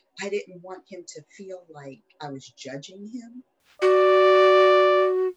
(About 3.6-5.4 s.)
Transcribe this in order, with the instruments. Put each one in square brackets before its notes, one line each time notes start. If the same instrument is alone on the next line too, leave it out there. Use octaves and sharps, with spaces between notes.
[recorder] F#4 [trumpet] D5